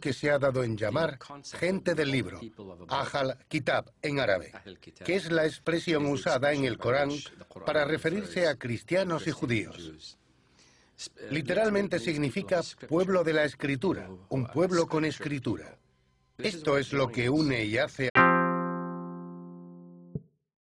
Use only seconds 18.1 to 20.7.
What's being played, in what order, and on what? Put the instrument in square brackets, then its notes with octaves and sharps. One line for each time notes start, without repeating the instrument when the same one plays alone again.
[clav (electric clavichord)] F3 C4 G4